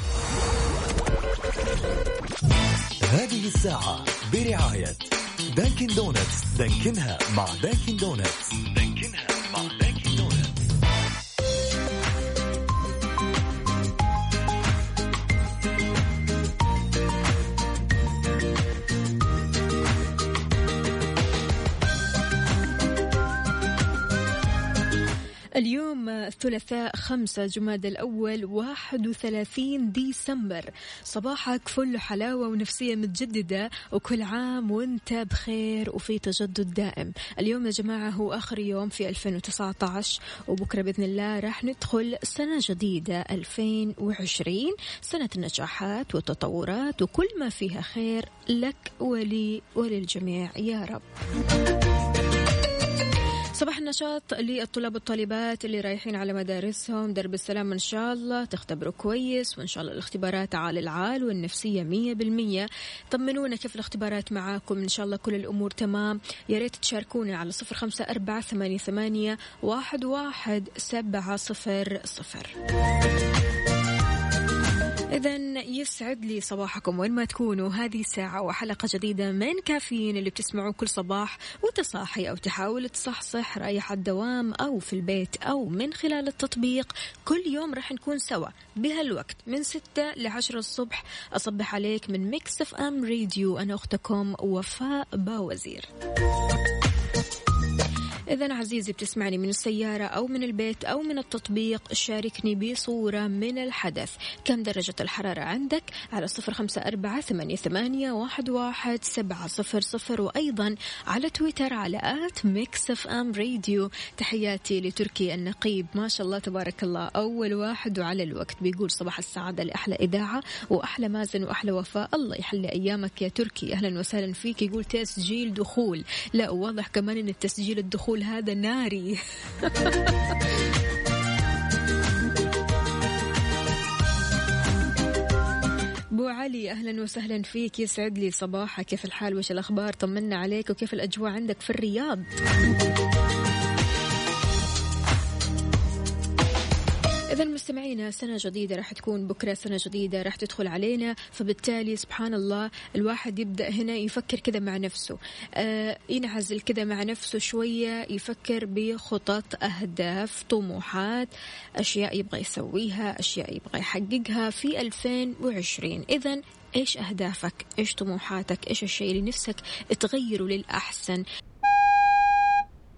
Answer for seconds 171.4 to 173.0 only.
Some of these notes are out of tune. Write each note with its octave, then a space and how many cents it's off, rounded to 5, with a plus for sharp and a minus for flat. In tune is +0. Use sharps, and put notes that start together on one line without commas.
G#5 -40